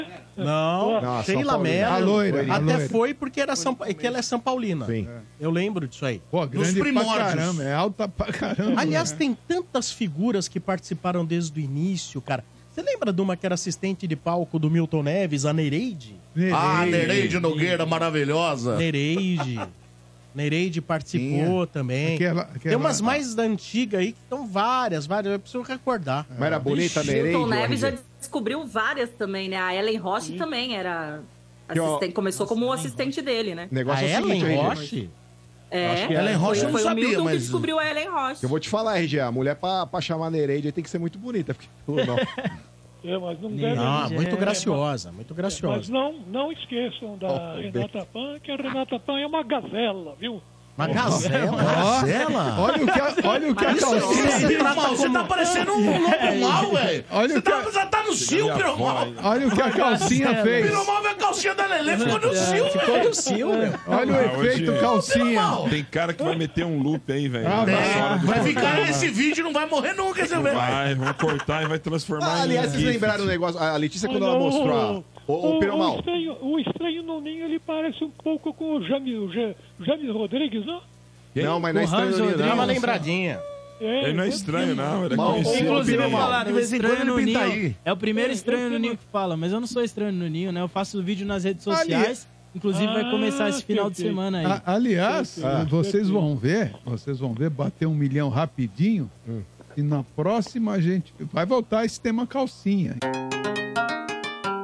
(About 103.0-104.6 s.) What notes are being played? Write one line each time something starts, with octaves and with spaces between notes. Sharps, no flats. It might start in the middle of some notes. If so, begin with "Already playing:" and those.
C3
G#5
G#4
G#3
D#5
A#3
D#4
G#4
D5
G3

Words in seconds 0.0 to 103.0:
é. Não, Sheila Paulina. Mello. A loira, a Até loira. foi porque era São, Pa- que ela é São Paulina. Sim. Eu lembro disso aí. Pô, grande pra primórdios. caramba, é alta pra caramba. Aliás, né? tem tantas figuras que participaram desde o início, cara. Você lembra de uma que era assistente de palco do Milton Neves, a Nereide? Ah, Nereide Nogueira, maravilhosa. Nereide. Nereide participou também. Aquela- Tem aquela- umas mais da antiga aí que estão várias, várias. Eu preciso recordar. Mas era bonita a Nereide, Milton Neves já descobriu várias também, né? A Ellen Roche também era assistente, começou como assistente dele, né? O negócio A é o seguinte, Ellen. Roche? É, Acho que Ellen Roche foi, eu não foi sabia, o Milton que mas- descobriu a Ellen Roche. Eu vou te falar, RG, a mulher pra, pra chamar Nereide tem que ser muito bonita. Porque. É, mas não deve... Não, muito é- graciosa, muito Mas graciosa. não, não esqueçam da Renata Pan, que a Renata Pan é uma gazela, viu? Uma gazela? Ó, Gazela? Olha o que a, olha o que a é calcinha... ótimo. Piromal, você tá parecendo um lobo mal, velho. Olha Você o que tá, a- já tá no cio, Piromal. Olha o que a calcinha fez. Piromal vê a calcinha da Lelê, ficou no cio, Ficou velho. no cio, meu. Olha o Ah, efeito hoje- calcinha. Tem cara que vai meter um loop aí, velho. Ah, vai. Vai ficar esse vídeo, não vai morrer nunca, você vê. Vai, vão cortar e vai transformar Ah, em aliás, vocês lembraram do negócio? A Letícia, quando ela mostrou a... Ô, o, Piromal. estranho, o estranho Nuninho, ele parece um pouco com o James, o Ja- James Rodrigues, não? Não, mas não é O estranho não, Rodrigues. Dá uma não. lembradinha. É, Ele não é estranho, não. Ele é Mal-. Inclusive, Piromal, falaram, de o vez em quando estranho ele no pinta ninho. aí. É o primeiro É, estranho eu no ninho que fala, mas eu não sou estranho no ninho, né? Eu faço vídeo nas redes Ali- sociais. Inclusive, vai Ah, começar esse final de semana aí. A- aliás, Ah. vocês vão ver, vocês vão ver bater um milhão rapidinho. E na próxima a gente vai voltar esse tema calcinha.